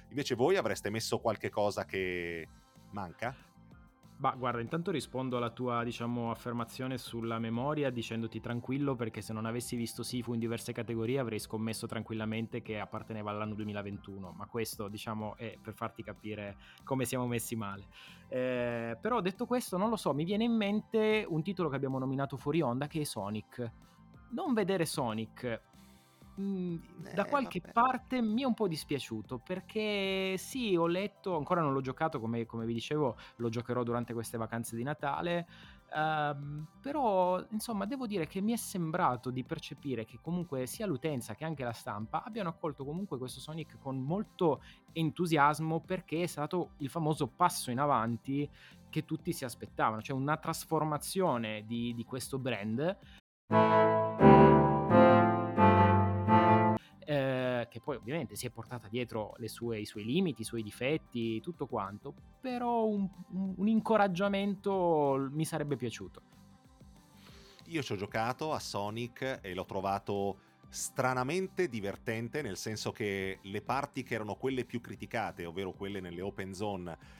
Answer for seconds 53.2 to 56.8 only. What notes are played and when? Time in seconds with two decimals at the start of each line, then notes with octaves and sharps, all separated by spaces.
53.50 A2 E3 A3 E4
54.19 D2 C3 E3 G3
54.88 A2 F3 C4
55.57 G2 F3 A3
56.27 A2 F3 A3